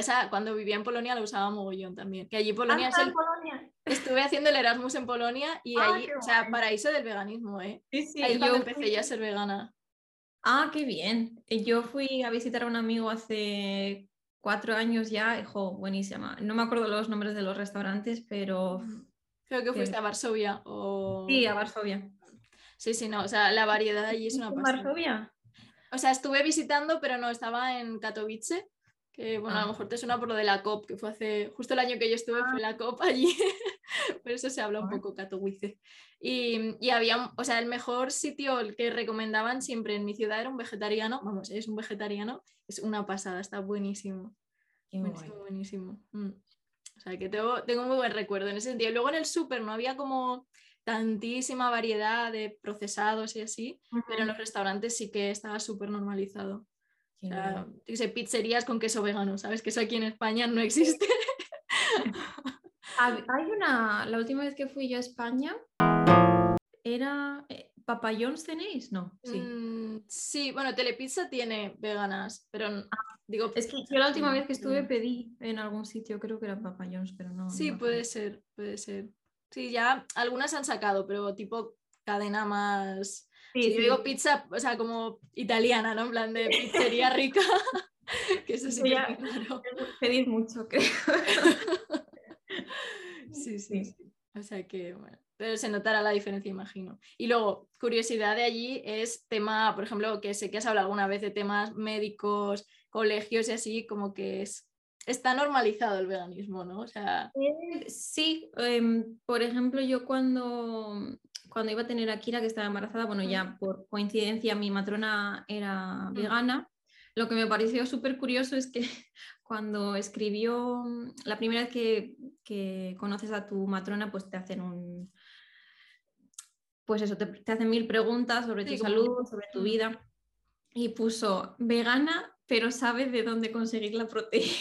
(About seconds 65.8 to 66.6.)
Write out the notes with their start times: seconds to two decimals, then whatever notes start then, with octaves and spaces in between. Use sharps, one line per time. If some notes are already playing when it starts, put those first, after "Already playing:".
Already playing: E3 G#3 B3 A#4
66.07 A2 F3 A#3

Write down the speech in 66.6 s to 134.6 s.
era eh, ¿Papa John's tenéis? No, sí. Mm, sí, bueno, Telepizza tiene veganas, pero n- digo, Es que yo la última vez que estuve pedí en algún sitio, creo que era Papa John's, pero no. sí, puede ser, puede ser. Sí, ya algunas han sacado, pero tipo cadena más... Sí, Si yo sí. digo pizza, o sea, como italiana, ¿no? En plan de pizzería rica, que eso sí que ya- es muy raro. Pedís mucho, creo. Sí, sí, Sí. O sea que, bueno, pero se notará la diferencia, imagino. Y luego, curiosidad de allí es tema, por ejemplo, que sé que has hablado alguna vez de temas médicos, colegios y así, como que es, está normalizado el veganismo, ¿no? O sea, Eh, Sí, em, por ejemplo, yo cuando, cuando iba a tener a Kira, que estaba embarazada, bueno, ya por coincidencia mi matrona era vegana. Lo que me pareció súper curioso es que cuando escribió, mm, la primera vez que, que conoces a tu matrona, pues te hacen un, pues eso, te, te hacen mil preguntas sobre Sí, tu salud, sobre tu Mm. vida. Y puso vegana, pero sabe de dónde conseguir la proteína.